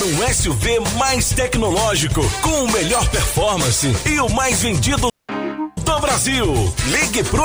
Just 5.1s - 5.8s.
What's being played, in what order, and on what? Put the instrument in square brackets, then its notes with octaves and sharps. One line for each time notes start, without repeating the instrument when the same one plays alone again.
[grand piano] C#2 C#3 G#3 D#4 [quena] G#4
[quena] F4
D#4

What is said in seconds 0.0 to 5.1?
um SUV mais tecnológico com o melhor performance e o mais vendido